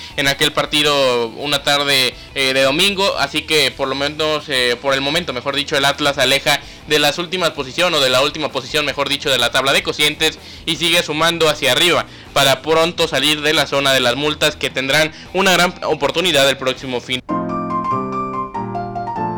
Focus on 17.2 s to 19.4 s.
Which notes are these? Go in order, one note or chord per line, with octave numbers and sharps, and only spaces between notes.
A2 F3 C4 D#4 C6
D6
C6
C6
C3 G3 D4 D6
D6
C6
A#2 G3 D4 A#5
F5
F5
A#5
A#2 F3 A3 D4 A5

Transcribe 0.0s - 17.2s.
En aquel partido una tarde eh, de domingo, así que por lo menos, eh, por el momento, mejor dicho, el Atlas aleja de las últimas posiciones o de la última posición, mejor dicho, de la tabla de cocientes y sigue sumando hacia arriba para pronto salir de la zona de las multas que tendrán una gran oportunidad el próximo fin